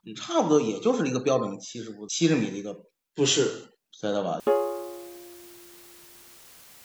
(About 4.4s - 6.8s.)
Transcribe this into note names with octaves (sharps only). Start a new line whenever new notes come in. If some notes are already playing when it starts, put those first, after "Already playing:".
F4 G#4 C#5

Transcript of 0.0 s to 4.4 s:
差不多也就是一个标准七十步、七十米的一个。不是，知道吧？